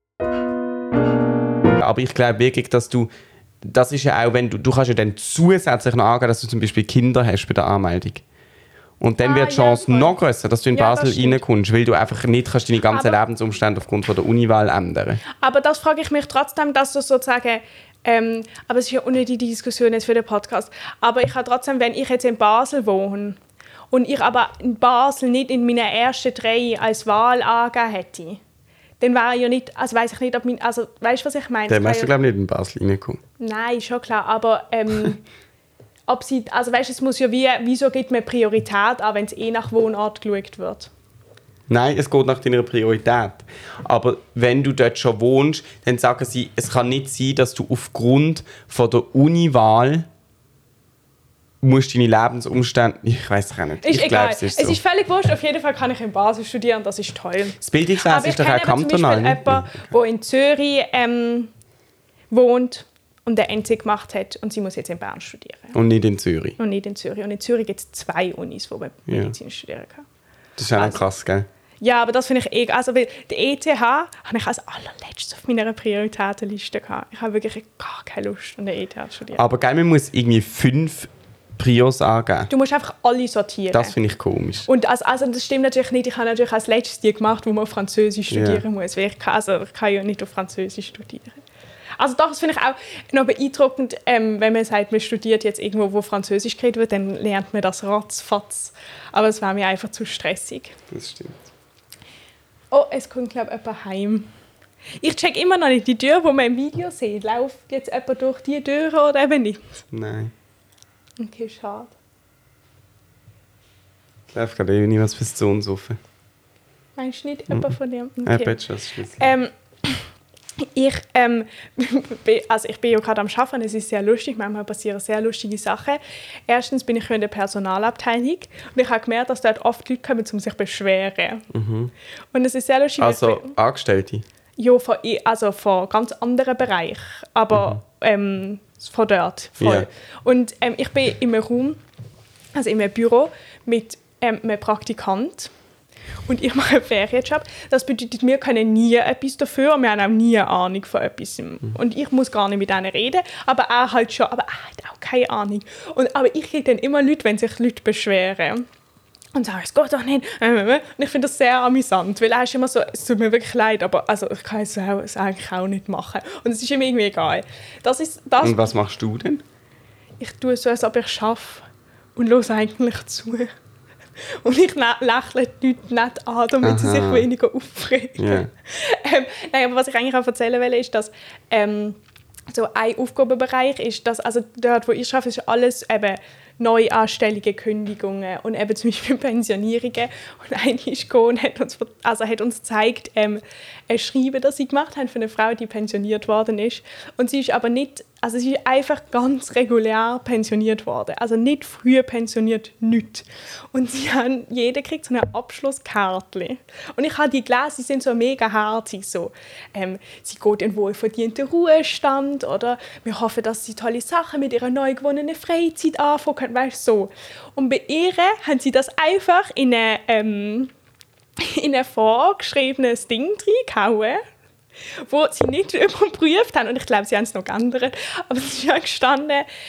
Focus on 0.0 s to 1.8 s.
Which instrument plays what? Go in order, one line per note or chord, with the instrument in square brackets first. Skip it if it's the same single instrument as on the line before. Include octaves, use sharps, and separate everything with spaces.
[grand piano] B3 F4 B4 D#5
B2 A#3 D4 G#4
A#2 F3 B3 F4 A#4